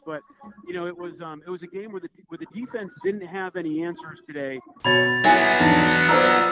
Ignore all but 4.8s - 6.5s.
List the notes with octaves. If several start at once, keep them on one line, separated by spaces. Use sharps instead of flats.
B2 C#5 B5 G#6 A6
F#3 B3 E4 G#5
E2 D4 D#4 D5
F4 C5 D5 A#5 E6 F6